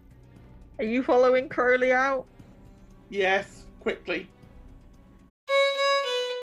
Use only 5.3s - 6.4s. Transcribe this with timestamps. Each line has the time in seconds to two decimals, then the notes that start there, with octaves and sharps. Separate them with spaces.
5.49 C#5
5.76 C#5
6.05 B4